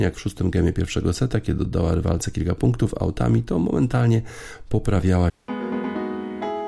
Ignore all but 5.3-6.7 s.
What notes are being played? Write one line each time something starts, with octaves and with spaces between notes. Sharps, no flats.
G#3 B3
F#3 A#3
G#3 B3
G#3 B3
D#4 F#4
E4 G#4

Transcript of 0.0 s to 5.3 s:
jak w szóstym gemie pierwszego seta, kiedy dodała rywalce kilka punktów autami, to momentalnie poprawiała